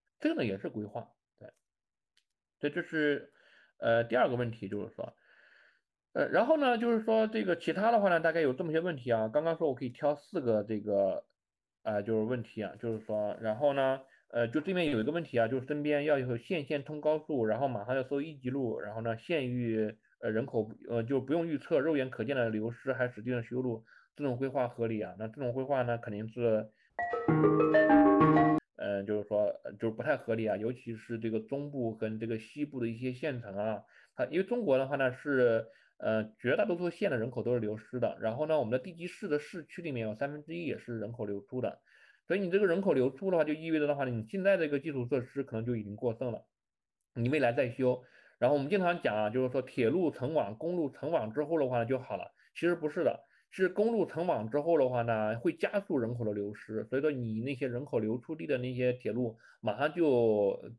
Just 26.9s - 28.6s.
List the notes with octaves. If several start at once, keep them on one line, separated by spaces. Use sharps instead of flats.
F5
A#4
D#3 F#5
G#4
A#4
D#5
D4
G4
D#3 C#6
F5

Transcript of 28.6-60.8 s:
呃，就是说就是不太合理啊，尤其是这个中部跟这个西部的一些县城啊。它因为中国的话呢是，呃，绝大多数县的人口都是流失的，然后呢，我们的地级市的市区里面有三分之一也是人口流出的，所以你这个人口流出的话，就意味着的话呢，你现在这个基础设施可能就已经过剩了，你未来再修，然后我们经常讲啊，就是说铁路成网、公路成网之后的话就好了，其实不是的，是公路成网之后的话呢，会加速人口的流失，所以说你那些人口流出地的那些铁路，马上就